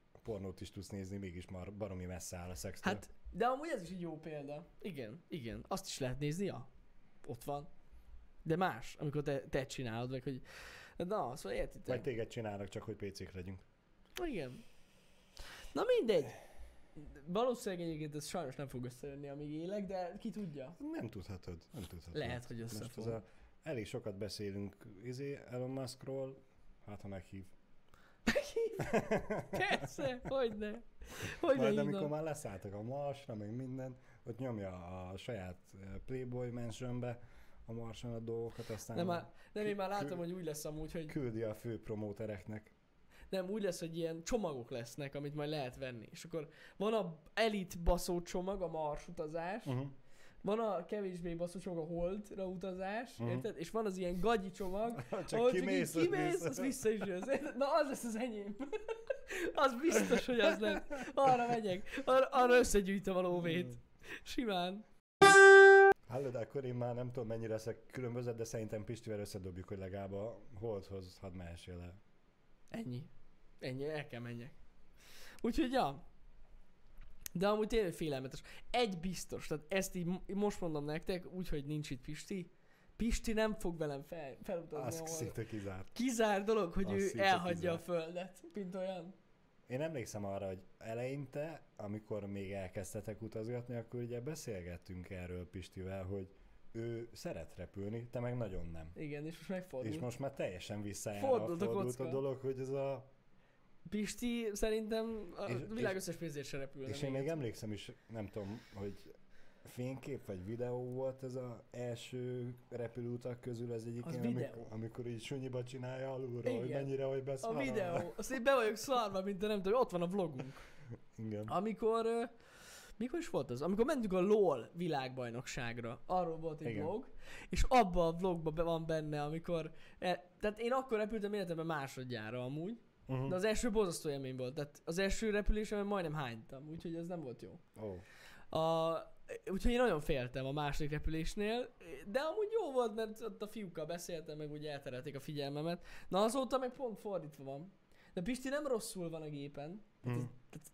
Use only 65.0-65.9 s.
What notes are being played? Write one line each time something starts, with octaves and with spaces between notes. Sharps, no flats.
G4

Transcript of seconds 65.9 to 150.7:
Hallod, akkor én már nem tudom mennyire leszek különbözet, de szerintem Pistivel összedobjuk, hogy legalább a Holdhoz hadd mehessél el. Ennyi. Ennyi, el kell menjek. Úgyhogy, ja. De amúgy tényleg félelmetes. Egy biztos, tehát ezt így mo- most mondom nektek, úgyhogy nincs itt Pisti. Pisti nem fog velem fel, felutazni, Az ahol... szinte kizárt. Kizár dolog, hogy Az ő elhagyja kizár. a földet, mint olyan. Én emlékszem arra, hogy eleinte, amikor még elkezdtetek utazgatni, akkor ugye beszélgettünk erről Pistivel, hogy ő szeret repülni, te meg nagyon nem. Igen, és most megfordult. És most már teljesen visszajár Fordult a a dolog, hogy ez a... Pisti szerintem a És- világ és- összes pénzért se repülne. És én még emlékszem is, nem tudom, hogy fénykép vagy videó volt ez az első repülőutak közül az egyik, Az videó. amikor, amikor így sunyiba csinálja alulról, hogy Igen. mennyire, hogy A beszarál. videó. Azt én be vagyok szarva, mint a nem tudom, ott van a vlogunk. Igen. Amikor, mikor is volt az? Amikor mentünk a LOL világbajnokságra, arról volt egy Igen. vlog, és abba a vlogba be van benne, amikor, e, tehát én akkor repültem életemben másodjára amúgy, Uh-huh. de az első borzasztó élmény volt, tehát az első repülésemen majdnem hánytam, úgyhogy ez nem volt jó. Ó, A, úgyhogy én nagyon féltem a második repülésnél, de amúgy jó volt, mert ott a fiúkkal beszéltem, meg úgy elterelték a figyelmemet. Na azóta meg pont fordítva van. De Pisti nem rosszul van a gépen, tehát, ez, tehát